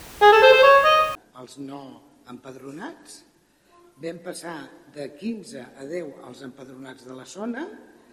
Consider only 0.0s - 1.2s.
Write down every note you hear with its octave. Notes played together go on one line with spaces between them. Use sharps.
G#4
A4
C5
C5
C#5
D#5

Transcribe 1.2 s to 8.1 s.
els no empadronats, vam passar de 15 a 10 als empadronats de la zona,